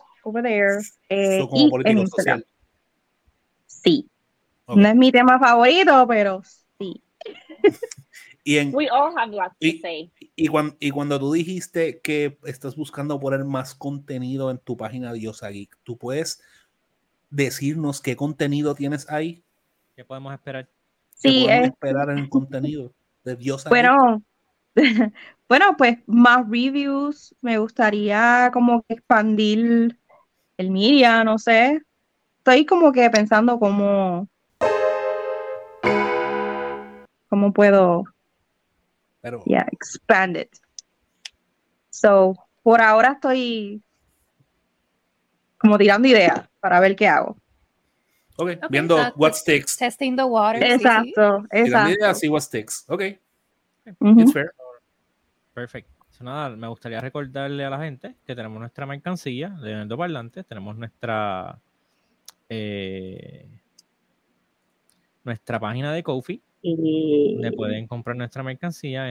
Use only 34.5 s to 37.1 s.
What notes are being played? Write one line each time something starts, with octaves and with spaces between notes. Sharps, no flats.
G#4 A4 C5 D#5
C#2 G#3 B4 C#7